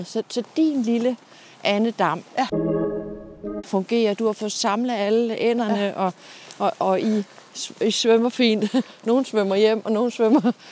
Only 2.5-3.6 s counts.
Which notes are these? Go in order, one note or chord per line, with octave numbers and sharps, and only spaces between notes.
E3 G#3 D#4 G#4 C#5
G#3 D#4 G#4